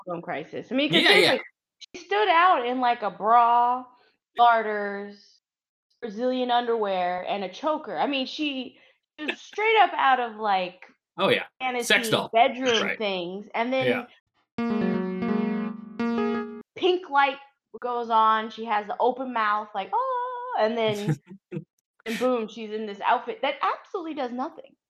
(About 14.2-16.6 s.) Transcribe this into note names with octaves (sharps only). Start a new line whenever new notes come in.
A#3
G#3
F#3
F#3
A#3
G#3
A#3
G#4
G#4